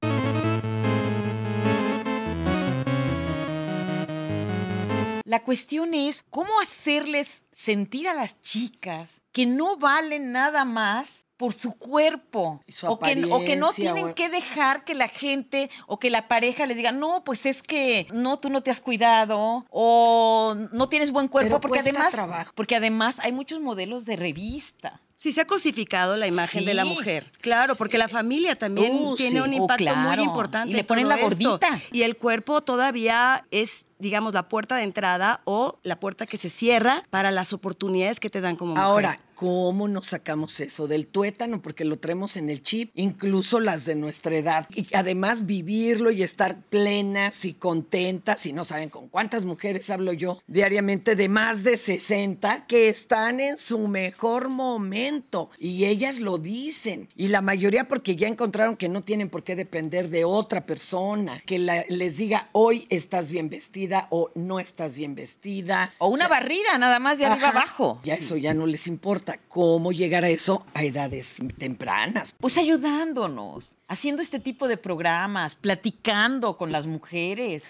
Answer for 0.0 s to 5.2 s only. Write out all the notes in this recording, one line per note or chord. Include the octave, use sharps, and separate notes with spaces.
A2 D#4
C#4
C4
A2 C#4
D#4
A2 E4
A2
G#3 C4
A2
A2
G#3
A3 C#4
C4
A3
C#4
A3 C4
E2
F#3 C#4
D#4
C#4
C3
C3 C#4
E2
D#3
D#3
F#3
D#3
D#3
G#2
F#3
G#2
A3 C4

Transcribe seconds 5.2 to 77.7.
La cuestión es cómo hacerles sentir a las chicas que no valen nada más por su cuerpo Y su o que, o que no tienen o- que dejar que la gente o que la pareja les diga no pues es que no tú no te has cuidado o no tienes buen cuerpo Pero porque además trabajo. porque además hay muchos modelos de revista. Sí, se ha cosificado la imagen de la mujer. Claro, porque la familia también Uh, tiene sí. un Oh, impacto muy importante. Y le en ponen la esto. gordita. Y el cuerpo todavía es, digamos, la puerta de entrada o la puerta que se cierra para las oportunidades que te dan como mujer. Ahora, ¿cómo nos sacamos eso del tuétano? Porque lo traemos en el chip, incluso las de nuestra edad. Y además vivirlo y estar plenas y contentas, y no saben con cuántas mujeres hablo yo diariamente de más de 60 que están en su mejor momento. Y ellas lo dicen. Y la mayoría porque ya encontraron que no tienen por qué depender de otra persona, que la- les diga hoy estás bien vestida o no estás bien vestida. O una O sea, barrida nada más de arriba abajo. Ya eso ya no les importa. ¿Cómo llegar a eso a edades tempranas? Pues ayudándonos, haciendo este tipo de programas, platicando con las mujeres.